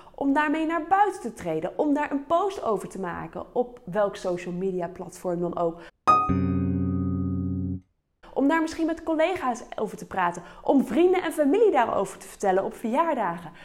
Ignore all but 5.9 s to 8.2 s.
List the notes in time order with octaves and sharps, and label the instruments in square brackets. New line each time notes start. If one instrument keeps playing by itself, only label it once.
[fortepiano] D#6
[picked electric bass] F#2 C3